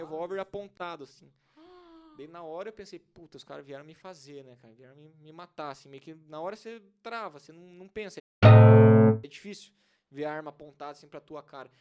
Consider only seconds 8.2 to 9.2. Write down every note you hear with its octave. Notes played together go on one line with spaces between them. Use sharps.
A2 C3 D#5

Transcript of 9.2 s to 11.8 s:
é difícil ver a arma apontada assim pra tua cara.